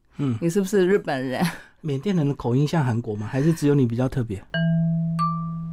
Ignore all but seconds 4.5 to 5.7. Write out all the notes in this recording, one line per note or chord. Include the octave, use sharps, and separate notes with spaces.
E3
D6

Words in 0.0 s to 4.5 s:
嗯，你是不是日本人？”缅甸人的口音像韩国吗？还是只有你比较特别？